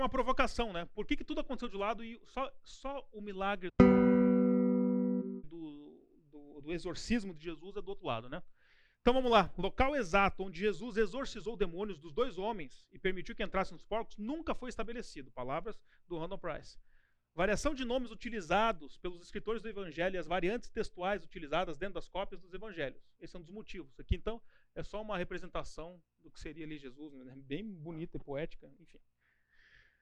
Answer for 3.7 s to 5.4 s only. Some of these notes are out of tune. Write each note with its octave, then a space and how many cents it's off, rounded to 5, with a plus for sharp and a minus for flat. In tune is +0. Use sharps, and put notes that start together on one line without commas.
G3 -25 B3 +0